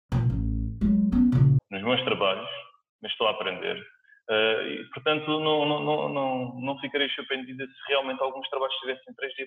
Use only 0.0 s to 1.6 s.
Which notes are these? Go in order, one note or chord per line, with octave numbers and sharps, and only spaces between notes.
A#2
A1
F#3 G#3
B3 C#4
A#2 C#3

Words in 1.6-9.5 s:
nos meus trabalhos, mas estou a aprender. E, portanto, não, não, não, não, não ficarei surpreendida se realmente alguns trabalhos estivessem 3D,